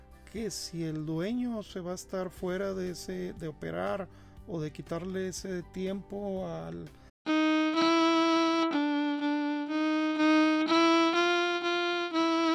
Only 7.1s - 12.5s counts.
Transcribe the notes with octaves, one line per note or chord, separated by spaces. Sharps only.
D#4
E4
D4
D4
D#4
D#4
E4
F4
F4
E4